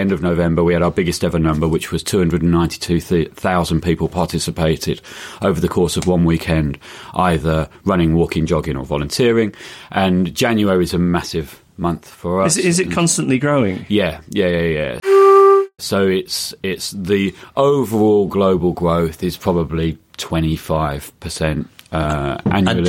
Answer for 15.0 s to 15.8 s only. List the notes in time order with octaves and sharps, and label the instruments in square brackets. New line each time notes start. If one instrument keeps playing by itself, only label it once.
[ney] G4